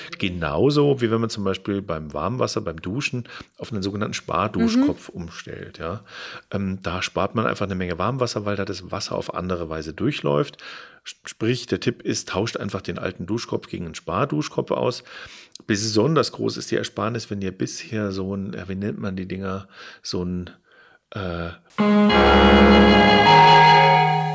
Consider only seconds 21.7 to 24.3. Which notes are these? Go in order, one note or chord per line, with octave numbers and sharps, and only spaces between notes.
G#3
C#2 G#2 G3 G#4
D#3 F#5 A#5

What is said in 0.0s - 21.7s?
Genauso wie wenn man zum Beispiel beim Warmwasser, beim Duschen auf einen sogenannten Sparduschkopf mhm. umstellt. Ja, ähm, da spart man einfach eine Menge Warmwasser, weil da das Wasser auf andere Weise durchläuft. Sprich, der Tipp ist, tauscht einfach den alten Duschkopf gegen einen Sparduschkopf aus. Besonders groß ist die Ersparnis, wenn ihr bisher so ein, wie nennt man die Dinger, so ein äh,